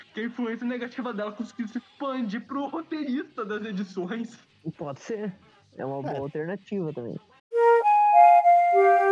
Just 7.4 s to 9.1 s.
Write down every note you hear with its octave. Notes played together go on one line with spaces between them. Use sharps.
A#4
G#5
F5
F5
G4